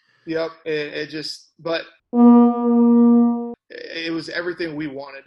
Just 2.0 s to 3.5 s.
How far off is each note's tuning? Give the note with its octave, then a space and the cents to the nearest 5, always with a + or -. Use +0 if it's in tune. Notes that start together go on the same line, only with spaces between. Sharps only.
A#3 +45
A#3 +25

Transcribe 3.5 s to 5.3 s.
it was everything we wanted.